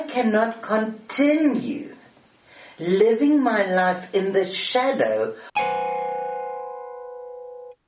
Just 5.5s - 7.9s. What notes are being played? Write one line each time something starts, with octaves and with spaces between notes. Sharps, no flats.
B4 C5 F#5 G#5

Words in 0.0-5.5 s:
cannot continue living my life in the shadow